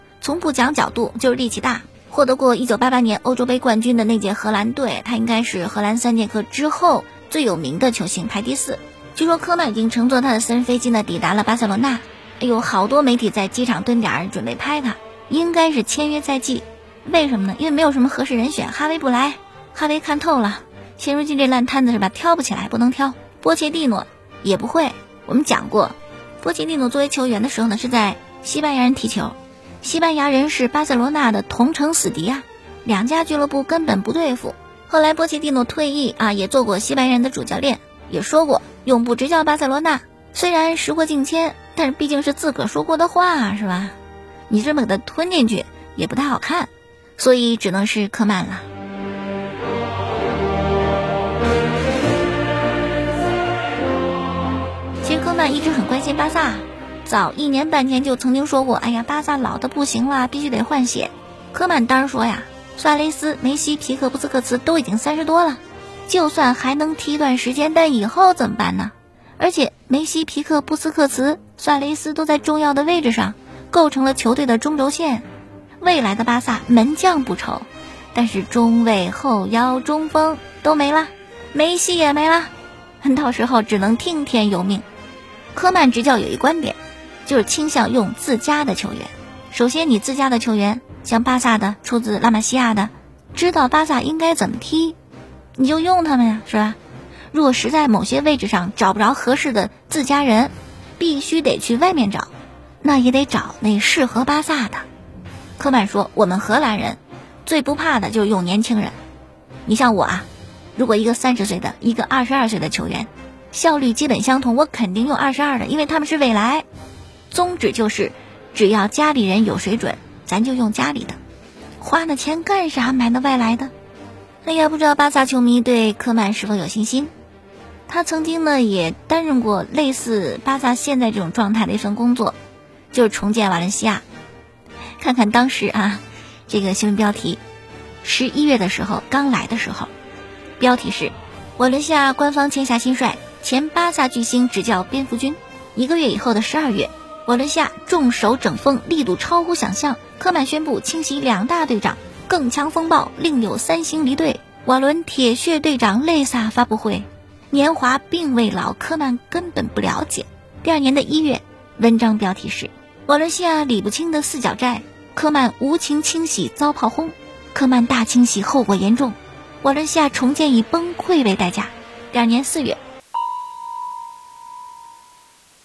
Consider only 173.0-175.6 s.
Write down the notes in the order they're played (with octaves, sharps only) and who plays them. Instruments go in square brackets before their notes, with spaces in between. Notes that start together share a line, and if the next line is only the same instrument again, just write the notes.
[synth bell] A#5 B5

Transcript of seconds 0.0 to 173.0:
从不讲角度，就是力气大。获得过1988年欧洲杯冠军的那届荷兰队，他应该是荷兰三剑客之后最有名的球星，排第四。据说科曼已经乘坐他的私人飞机呢，抵达了巴塞罗那。哎呦，好多媒体在机场蹲点儿准备拍他，应该是签约在即。为什么呢？因为没有什么合适人选，哈维不来，哈维看透了。现如今这烂摊子是吧？挑不起来，不能挑。波切蒂诺也不会。我们讲过，波切蒂诺作为球员的时候呢，是在西班牙人踢球。西班牙人是巴塞罗那的同城死敌啊，两家俱乐部根本不对付。后来波切蒂诺退役啊，也做过西班牙人的主教练，也说过永不执教巴塞罗那。虽然时过境迁，但是毕竟是自个儿说过的话，是吧？你这么给他吞进去也不太好看，所以只能是科曼了。一直很关心巴萨，早一年半年就曾经说过：“哎呀，巴萨老的不行了，必须得换血。”科曼当时说呀：“萨雷斯、梅西、皮克、布斯克茨都已经三十多了，就算还能踢一段时间，但以后怎么办呢？而且梅西、皮克、布斯克茨、萨雷斯都在重要的位置上，构成了球队的中轴线。未来的巴萨门将不愁，但是中卫、后腰、中锋都没了，梅西也没了，到时候只能听天由命。”科曼执教有一观点，就是倾向用自家的球员。首先，你自家的球员，像巴萨的出自拉玛西亚的，知道巴萨应该怎么踢，你就用他们呀，是吧？如果实在某些位置上找不着合适的自家人，必须得去外面找，那也得找那适合巴萨的。科曼说：“我们荷兰人最不怕的就是用年轻人。你像我啊，如果一个三十岁的，一个二十二岁的球员。”效率基本相同，我肯定用二十二的，因为他们是未来。宗旨就是，只要家里人有水准，咱就用家里的。花那钱干啥？买那外来的？哎呀，不知道巴萨球迷对科曼是否有信心？他曾经呢也担任过类似巴萨现在这种状态的一份工作，就是重建瓦伦西亚。看看当时啊，这个新闻标题：十一月的时候刚来的时候，标题是瓦伦西亚官方签下新帅。前巴萨巨星执教蝙蝠军，一个月以后的十二月，瓦伦西亚重手整风力度超乎想象。科曼宣布清洗两大队长，更强风暴另有三星离队。瓦伦铁血队长泪洒发布会，年华并未老，科曼根本不了解。第二年的一月，文章标题是瓦伦西亚理不清的四角债，科曼无情清洗遭炮轰，科曼大清洗后果严重，瓦伦西亚重建以崩溃为代价。第二年四月。